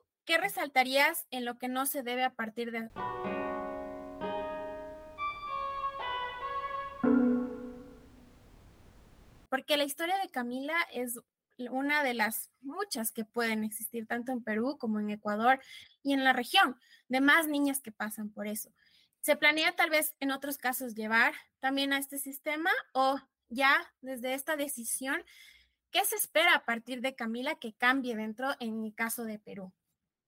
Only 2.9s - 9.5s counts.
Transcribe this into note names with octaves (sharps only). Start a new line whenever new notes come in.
D4 F#4 B4
G#3 C#4 F#4
D#4 G#4 D#5
D6
C#5
B4
C#5
B3 C#4 A4 B4